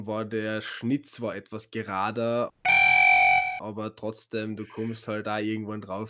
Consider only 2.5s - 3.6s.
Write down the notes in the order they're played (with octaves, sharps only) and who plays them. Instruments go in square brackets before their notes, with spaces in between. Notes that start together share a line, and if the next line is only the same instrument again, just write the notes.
[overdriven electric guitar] F#5 G5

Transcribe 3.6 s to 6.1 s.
aber trotzdem, du kommst halt da irgendwann drauf,